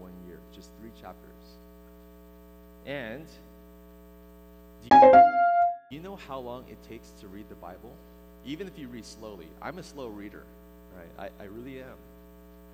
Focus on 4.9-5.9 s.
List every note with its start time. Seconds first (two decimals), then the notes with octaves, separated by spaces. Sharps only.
4.91 G#5
5.02 C5
5.13 F5